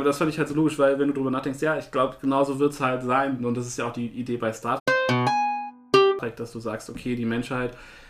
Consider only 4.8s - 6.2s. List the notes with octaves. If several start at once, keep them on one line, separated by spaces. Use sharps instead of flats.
C5
B2
G#5
G4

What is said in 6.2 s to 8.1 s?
Trek, dass du sagst, okay, die Menschheit